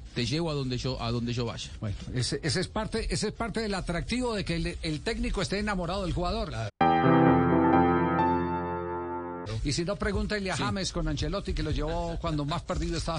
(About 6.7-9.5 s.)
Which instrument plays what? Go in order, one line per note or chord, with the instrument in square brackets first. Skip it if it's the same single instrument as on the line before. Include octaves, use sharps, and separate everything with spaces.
[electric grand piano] E2 G5
C3 E3
F2
C3 E3
A5
F2 G5
E3
F2 A5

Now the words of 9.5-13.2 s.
Y si no, pregúntale a James con Ancelotti, que lo llevó cuando más perdido estaba,